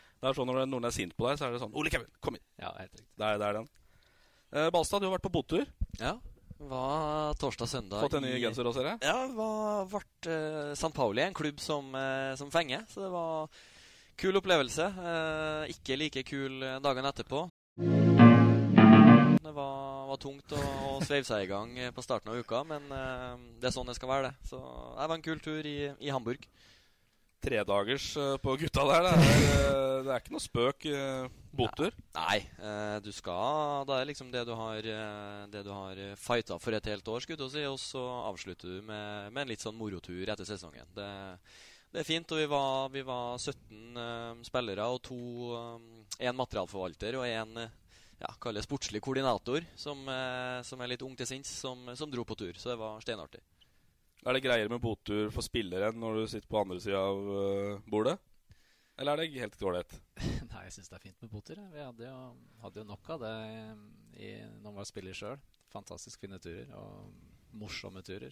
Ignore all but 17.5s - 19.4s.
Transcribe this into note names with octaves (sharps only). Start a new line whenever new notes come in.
A2 E3 G#3 C#4 F4
A#2
D3 F#3 A#3
A2
A2
A#2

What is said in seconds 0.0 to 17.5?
Det er sånn når noen er sint på deg, så er det sånn Ole Kevin, kom inn. Ja, helt riktig. Det er, det er den. Eh, Balstad, du har vært på botur. Ja. Var torsdag-søndag Fått en ny genser også, ser jeg. Ja, var, ble uh, St. Pauli en klubb som, uh, som fenger. Så det var kul opplevelse. Eh, ikke like kul eh, dagene etterpå.